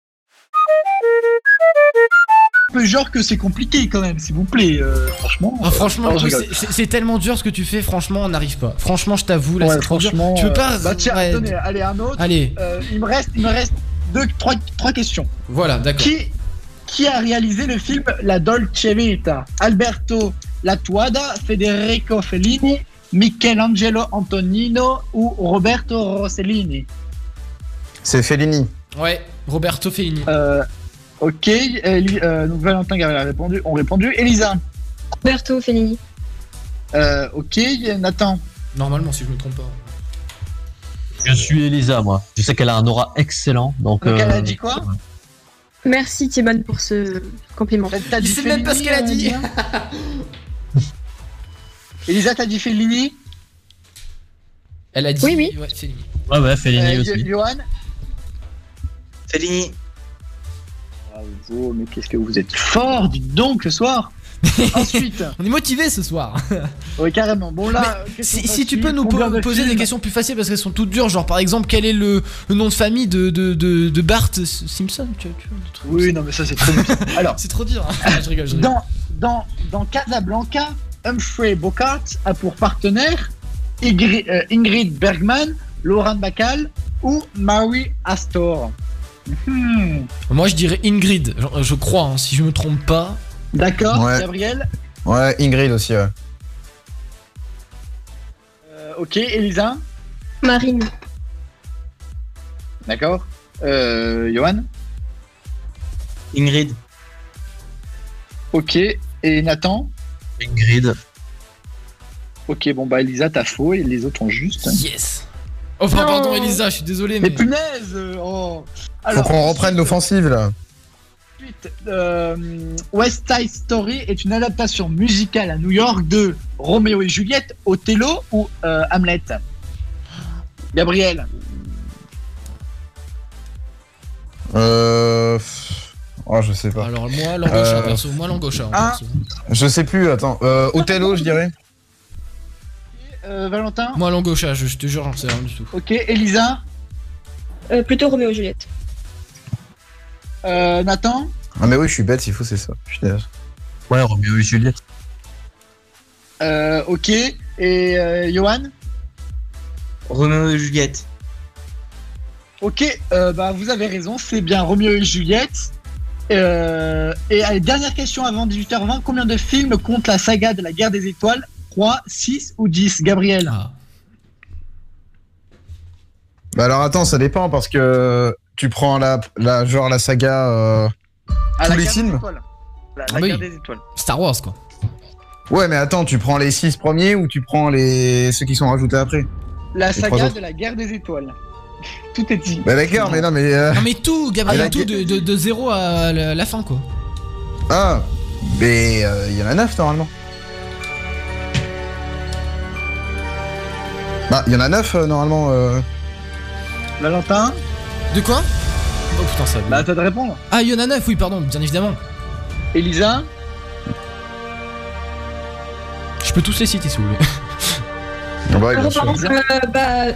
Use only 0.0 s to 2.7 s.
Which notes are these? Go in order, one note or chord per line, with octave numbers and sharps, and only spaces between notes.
D#6
D#5
G5
A#4
A#4
G#6
E5
D5
A#4
F6
A5
F#6